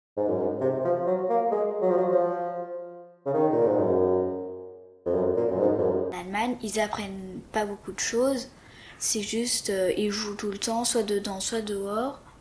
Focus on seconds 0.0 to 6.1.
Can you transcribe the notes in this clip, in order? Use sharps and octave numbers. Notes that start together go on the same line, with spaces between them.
G#2
F#2
G#2
C3
F3
F#3
A#3
G#3
F#3
F3
F#3
F3
C#3
D#3
A#2
G#2
F#2
F2
F#2
A#2
F#2
G#2
F2
F#2